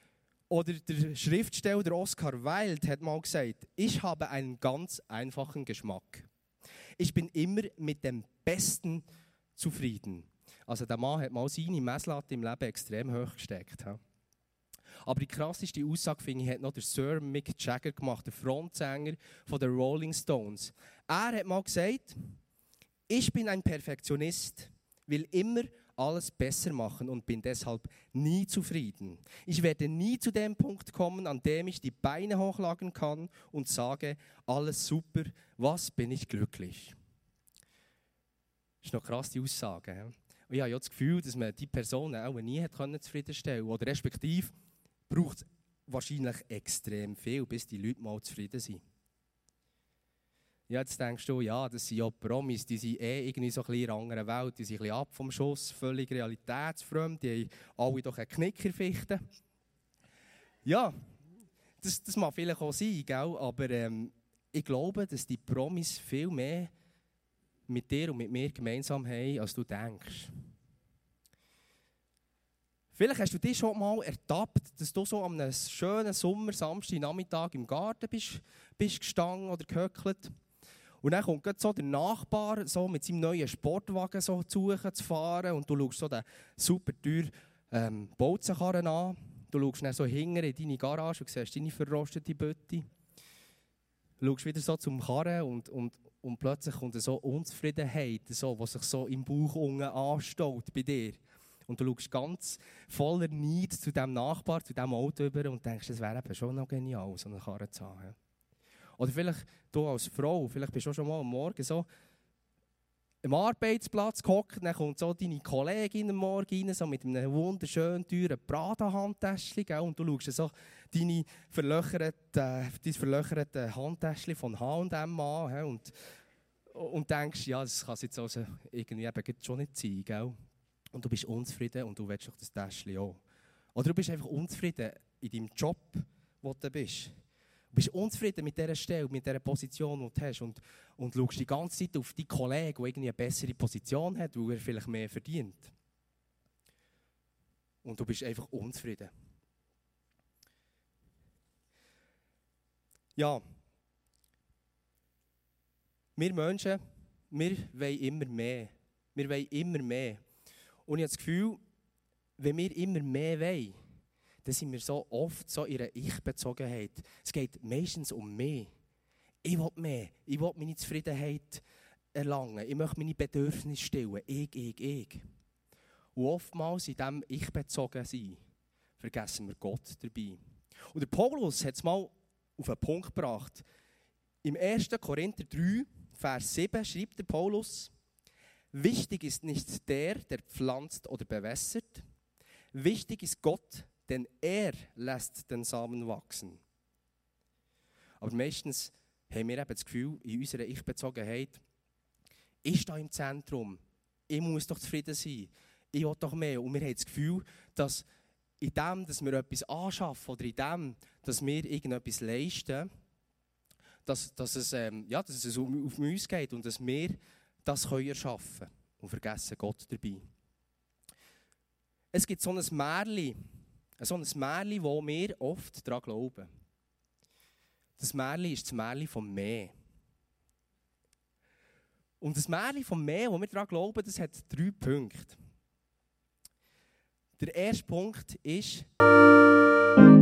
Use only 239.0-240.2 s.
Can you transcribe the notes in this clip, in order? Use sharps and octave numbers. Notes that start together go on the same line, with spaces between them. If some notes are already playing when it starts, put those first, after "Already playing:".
Already playing: G#2 D4 F4 A#4 D5
D#3 G#3 C4 C5
D5